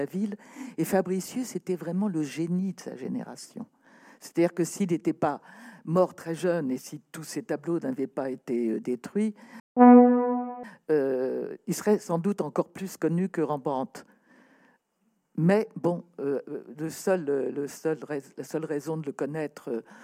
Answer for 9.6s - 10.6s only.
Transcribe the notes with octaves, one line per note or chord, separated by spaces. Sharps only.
B3